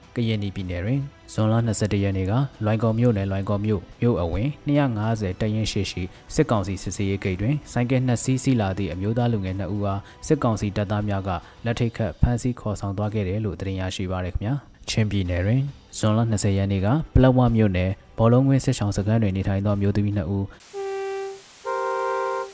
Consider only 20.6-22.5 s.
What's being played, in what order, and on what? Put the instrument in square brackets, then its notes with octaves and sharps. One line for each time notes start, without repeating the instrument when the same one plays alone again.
[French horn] G4
[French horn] G4 [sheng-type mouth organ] A#4 C5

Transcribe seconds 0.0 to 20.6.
ကရင်ပြည်နယ်တွင် ဇွန်လ22ရက်နေ့က လွိုင်ကော်မြို့နယ်လွိုင်ကော်မြို့မြို့အဝင်250တရင်ရှိရှိ စစ်ကောင်စီစစ်ဆေးရေးဂိတ်တွင်စိုင်းကဲနှစ်စီးစီးလာသည့်အမျိုးသားလူငယ်2ဦးအားစစ်ကောင်စီတပ်သားများက လက်ထိတ်ခတ်ဖမ်းဆီးခေါ်ဆောင်သွားခဲ့တယ်လို့တင်ရရှိပါရခင်ဗျာချင်းပြည်နယ်တွင် ဇွန်လ20ရက်နေ့ကပလက်ဝမြို့နယ် ဘောလုံးကွင်းစစ်ဆောင်စခန်းတွင်နေထိုင်သောမျိုးသမီး2ဦး